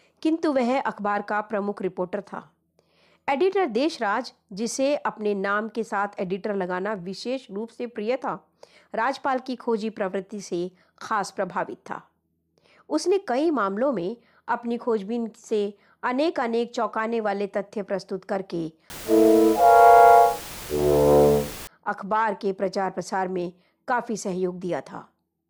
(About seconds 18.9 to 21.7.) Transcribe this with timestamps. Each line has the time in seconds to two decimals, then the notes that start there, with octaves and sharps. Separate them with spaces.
19.08 A3 A#3 E4 D#5
19.57 A#4 B4 C#5 F5 G#5
20.71 D2